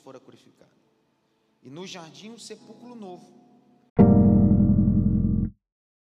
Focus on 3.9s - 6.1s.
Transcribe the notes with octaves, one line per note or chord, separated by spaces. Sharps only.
F1 G#2 G3 A#3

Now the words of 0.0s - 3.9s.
fora crucificado. E no jardim um sepulcro novo,